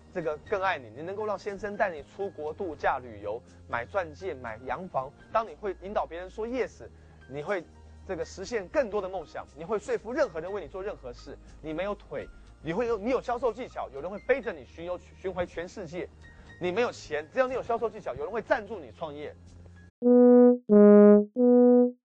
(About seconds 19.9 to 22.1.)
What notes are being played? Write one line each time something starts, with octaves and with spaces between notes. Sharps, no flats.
B3
G#3
B3